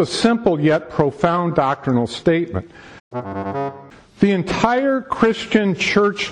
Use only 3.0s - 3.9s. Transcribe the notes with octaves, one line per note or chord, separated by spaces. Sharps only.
B2
G2
G2
G2
C#3